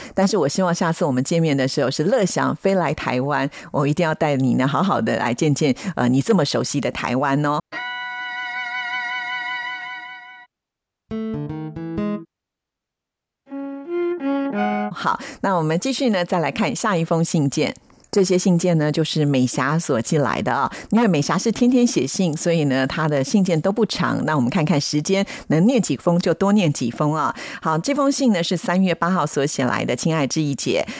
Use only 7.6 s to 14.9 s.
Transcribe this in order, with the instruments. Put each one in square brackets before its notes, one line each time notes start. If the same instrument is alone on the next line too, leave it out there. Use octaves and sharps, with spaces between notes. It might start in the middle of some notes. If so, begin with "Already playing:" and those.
[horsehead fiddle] F#5 B5
[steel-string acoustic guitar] A3
D3
D#3
E3
G#3
[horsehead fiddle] C#4
F4
C#4
G#3 F#5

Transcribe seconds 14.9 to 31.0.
好，那我们继续呢，再来看下一封信件。这些信件呢，就是美霞所寄来的啊。因为美霞是天天写信，所以呢，她的信件都不长。那我们看看时间，能念几封就多念几封啊。好，这封信呢是三月八号所写来的，亲爱志毅姐，